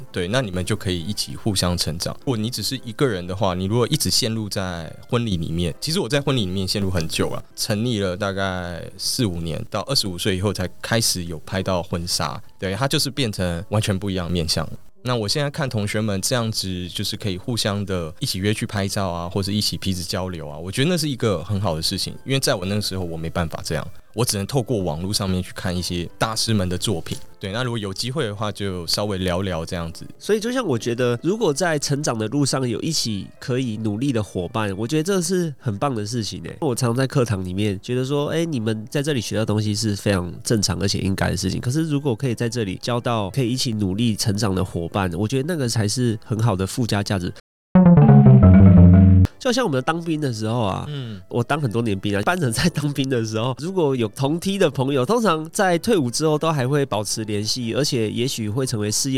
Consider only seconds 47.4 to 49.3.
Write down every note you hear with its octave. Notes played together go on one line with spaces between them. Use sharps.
F#3
F3
D3
A3
C#3 G#3
C3 G3
F#2 F#3
G3
G2
F3
F#2 F3
G3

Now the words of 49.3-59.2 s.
就像我们当兵的时候啊，嗯，我当很多年兵啊，班长在当兵的时候，如果有同梯的朋友，通常在退伍之后都还会保持联系，而且也许会成为事业。